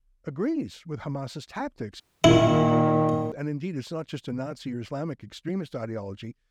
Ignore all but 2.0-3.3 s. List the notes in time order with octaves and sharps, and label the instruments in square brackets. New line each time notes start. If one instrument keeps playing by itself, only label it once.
[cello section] A#2 [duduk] D#3 [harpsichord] E4